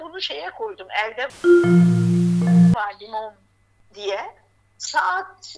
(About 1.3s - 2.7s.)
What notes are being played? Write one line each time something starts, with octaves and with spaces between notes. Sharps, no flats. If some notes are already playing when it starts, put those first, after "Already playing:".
F4
A#2 F3
A#2 F3